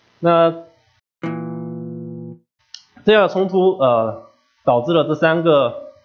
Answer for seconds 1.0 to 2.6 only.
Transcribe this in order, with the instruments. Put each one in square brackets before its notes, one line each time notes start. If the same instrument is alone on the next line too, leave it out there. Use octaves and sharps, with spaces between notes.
[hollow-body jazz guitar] A#2 E3